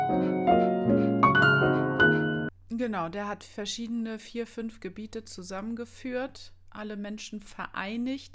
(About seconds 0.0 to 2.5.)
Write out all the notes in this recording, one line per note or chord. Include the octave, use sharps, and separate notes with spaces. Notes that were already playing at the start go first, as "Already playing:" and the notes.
Already playing: F#5
F#3 C4 D#4
F#3 A#3 F4 A#4 D#5 F5
A#2 G#3 C#4
C#3 F#3 C#4 C#6
F#6
F6
C4 D#4 F#4 C5 D#5
D#3 A#3 F4 G#4 F#6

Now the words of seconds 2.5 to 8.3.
Genau, der hat verschiedene vier, fünf Gebiete zusammengeführt, alle Menschen vereinigt.